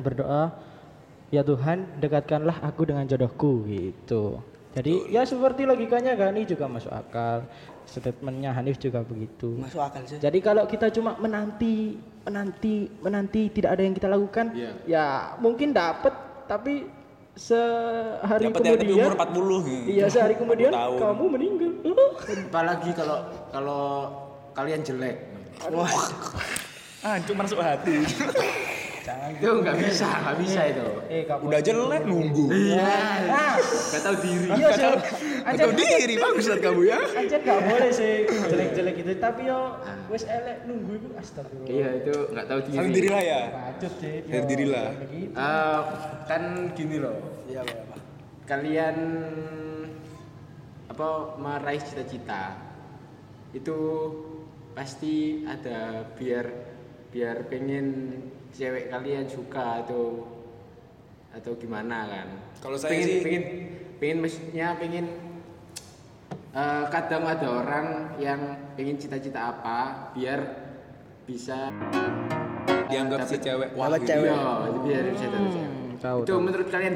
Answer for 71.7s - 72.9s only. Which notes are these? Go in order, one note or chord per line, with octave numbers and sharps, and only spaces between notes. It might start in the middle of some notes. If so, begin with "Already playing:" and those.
Already playing: G#1 G#2
A#1 A#2
C#4 F#4
A#1 A#2
F#2 D#3
F2
A#3 C#4 F#4 C#5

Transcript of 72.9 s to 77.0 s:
Dianggap si dapet- cewek Dapat wah gitu cewek. ya. Iya, biar bisa dapet cewek. Hmm, tahu, itu tahu. menurut kalian